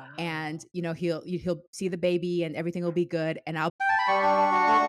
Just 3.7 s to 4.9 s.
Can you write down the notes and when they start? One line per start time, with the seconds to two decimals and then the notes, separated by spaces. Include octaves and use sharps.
3.80 G5
3.89 A5
3.98 B5
4.08 G3 C#6
4.22 D4 C#6
4.37 D4
4.52 F#4
4.67 A3 C#6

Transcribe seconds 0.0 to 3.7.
and, you know, he'll he'll see the baby and everything will be good and I'll